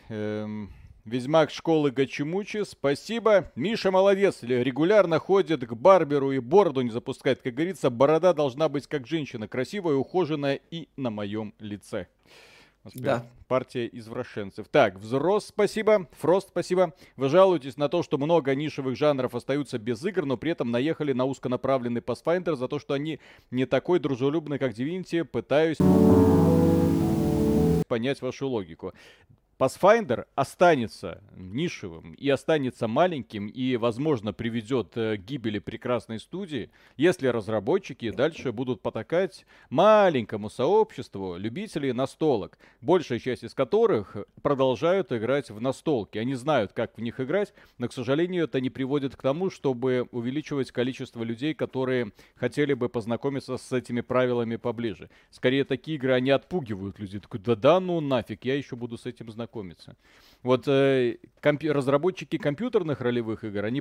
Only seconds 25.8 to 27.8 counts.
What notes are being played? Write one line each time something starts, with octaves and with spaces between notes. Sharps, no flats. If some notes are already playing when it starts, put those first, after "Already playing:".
Already playing: F#2 D3 F#3
A3
F#2
E3
B3
E4
E1
D2
D3
A3
E2